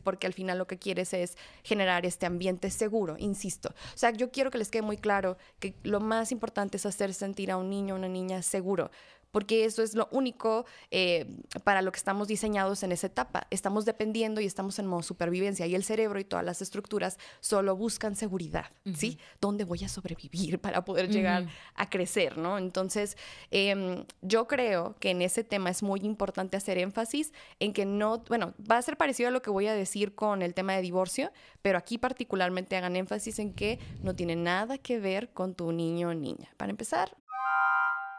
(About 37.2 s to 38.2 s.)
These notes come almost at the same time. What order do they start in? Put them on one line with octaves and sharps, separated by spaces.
D#6 G5 C6 F6 B5